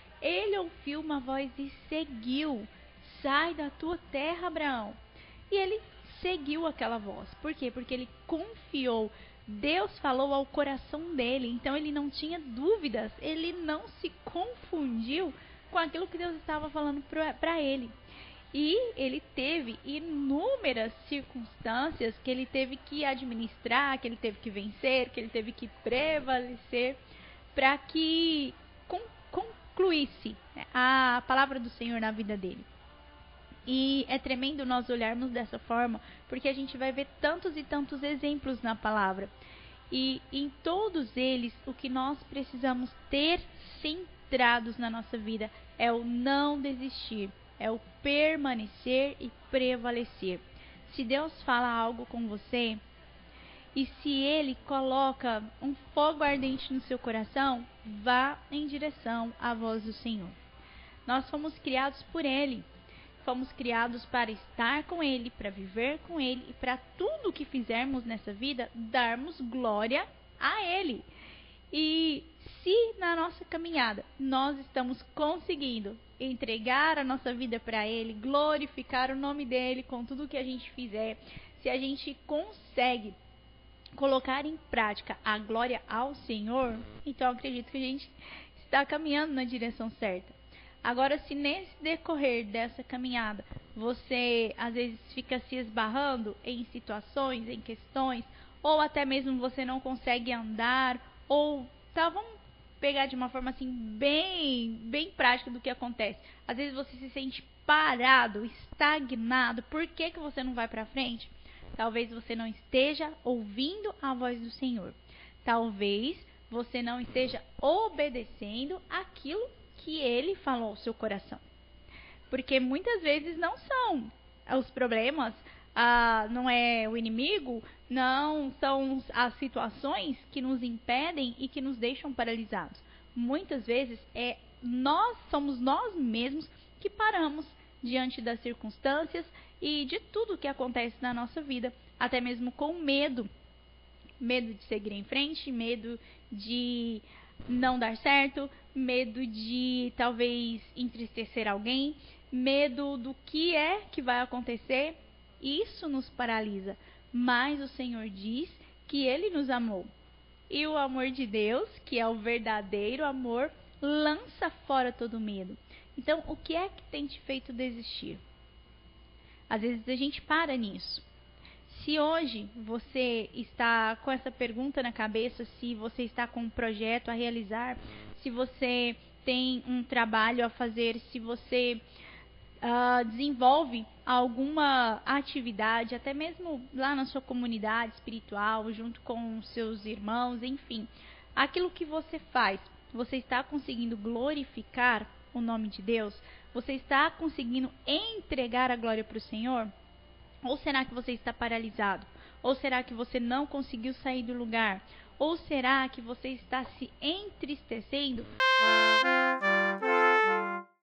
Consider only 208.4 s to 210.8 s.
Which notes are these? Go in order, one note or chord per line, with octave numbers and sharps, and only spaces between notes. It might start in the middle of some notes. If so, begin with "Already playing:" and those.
Already playing: C5
A3 F4
C4 F4
G3 F4 D5
C4 F4 A4
G3 F4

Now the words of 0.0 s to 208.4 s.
Ele ouviu uma voz e seguiu sai da tua terra, Abraão. E ele seguiu aquela voz. Por quê? Porque ele confiou. Deus falou ao coração dele, então ele não tinha dúvidas, ele não se confundiu com aquilo que Deus estava falando para ele. E ele teve inúmeras circunstâncias que ele teve que administrar, que ele teve que vencer, que ele teve que prevalecer para que concluísse né, a palavra do Senhor na vida dele. E é tremendo nós olharmos dessa forma, porque a gente vai ver tantos e tantos exemplos na palavra. E em todos eles, o que nós precisamos ter centrados na nossa vida é o não desistir, é o permanecer e prevalecer. Se Deus fala algo com você, e se ele coloca um fogo ardente no seu coração, vá em direção à voz do Senhor. Nós fomos criados por ele. Fomos criados para estar com ele, para viver com ele e para tudo que fizermos nessa vida darmos glória a ele. E se na nossa caminhada nós estamos conseguindo entregar a nossa vida para Ele, glorificar o nome dele com tudo que a gente fizer, se a gente consegue colocar em prática a glória ao Senhor, então acredito que a gente está caminhando na direção certa. Agora, se nesse decorrer dessa caminhada você às vezes fica se esbarrando em situações, em questões, ou até mesmo você não consegue andar, ou tá, vamos pegar de uma forma assim bem, bem prática do que acontece. Às vezes você se sente parado, estagnado. Por que, que você não vai para frente? Talvez você não esteja ouvindo a voz do Senhor. Talvez você não esteja obedecendo aquilo que ele falou ao seu coração. Porque muitas vezes não são os problemas, ah, não é o inimigo, não são as situações que nos impedem e que nos deixam paralisados. Muitas vezes é nós somos nós mesmos que paramos diante das circunstâncias e de tudo que acontece na nossa vida, até mesmo com medo. Medo de seguir em frente, medo de não dar certo, medo de talvez entristecer alguém, medo do que é que vai acontecer. Isso nos paralisa. Mas o Senhor diz que ele nos amou. E o amor de Deus, que é o verdadeiro amor, lança fora todo medo. Então, o que é que tem te feito desistir? Às vezes a gente para nisso. Se hoje você está com essa pergunta na cabeça, se você está com um projeto a realizar, se você tem um trabalho a fazer, se você uh, desenvolve alguma atividade, até mesmo lá na sua comunidade espiritual, junto com seus irmãos, enfim, aquilo que você faz, você está conseguindo glorificar o nome de Deus? Você está conseguindo entregar a glória para o Senhor? Ou será que você está paralisado? Ou será que você não conseguiu sair do lugar? Ou será que você está se entristecendo